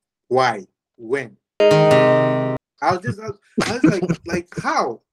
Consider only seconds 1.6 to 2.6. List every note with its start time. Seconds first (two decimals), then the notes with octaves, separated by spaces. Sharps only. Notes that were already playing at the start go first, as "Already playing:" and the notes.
Already playing: G#3 D#4 G#4 A#4
1.71 D#3
1.91 C3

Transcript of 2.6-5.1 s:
I was just I was, I was like like how?